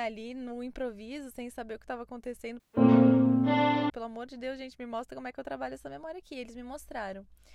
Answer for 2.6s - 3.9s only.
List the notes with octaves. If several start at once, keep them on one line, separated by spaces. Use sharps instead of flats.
A#2 A3 A#3 C4
D4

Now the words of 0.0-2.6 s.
Ali no improviso, sem saber o que estava acontecendo.